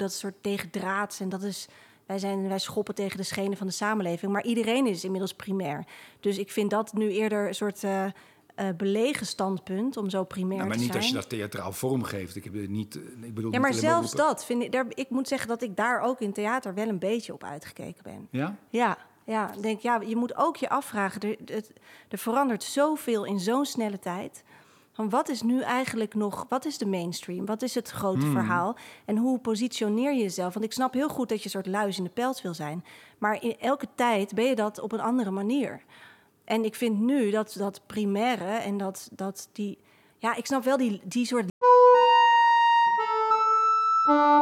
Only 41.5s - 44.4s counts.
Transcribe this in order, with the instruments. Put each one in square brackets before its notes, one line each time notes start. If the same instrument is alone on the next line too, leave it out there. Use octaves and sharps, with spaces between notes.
[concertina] B4
A#5
A4
E6
D4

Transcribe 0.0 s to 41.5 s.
dat is soort tegendraads. En dat is... Wij, zijn, wij schoppen tegen de schenen van de samenleving. Maar iedereen is inmiddels primair. Dus ik vind dat nu eerder een soort eh, eh, belegen standpunt... om zo primair Nou, maar te niet zijn. als je dat theatraal vormgeeft. Ik heb niet. Ik bedoel Ja, niet maar zelfs roepen. dat vind ik. Daar, ik moet zeggen dat ik daar ook in theater wel een beetje op uitgekeken ben. Ja? Ja, ja. ik Denk, ja, je moet ook je afvragen. Er, het, er verandert zoveel in zo'n snelle tijd. Van wat is nu eigenlijk nog, wat is de mainstream? Wat is het grote Hmm. verhaal? En hoe positioneer je jezelf? Want ik snap heel goed dat je een soort luis in de pels wil zijn. Maar in elke tijd ben je dat op een andere manier. En ik vind nu dat dat primaire en dat, dat die... Ja, ik snap wel die, die soort